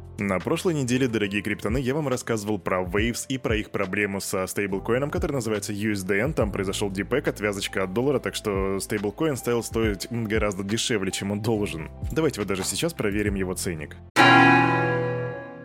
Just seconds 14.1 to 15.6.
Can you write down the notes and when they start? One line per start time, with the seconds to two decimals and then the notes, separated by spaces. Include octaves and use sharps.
14.16 E2 B2 E3 C#4 F4 G5